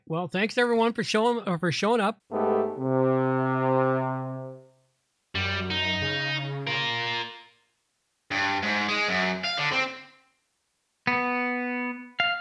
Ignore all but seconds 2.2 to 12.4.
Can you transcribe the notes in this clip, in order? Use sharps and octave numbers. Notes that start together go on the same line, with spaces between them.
G#2 A3 B3 G4
C3
F#2 G3
D#4
C#3
F4 A#4
G2
G#2
G#3
F#2
F5
D3
C4
B3
F5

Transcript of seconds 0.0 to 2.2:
Well, thanks everyone for showing or for showing up.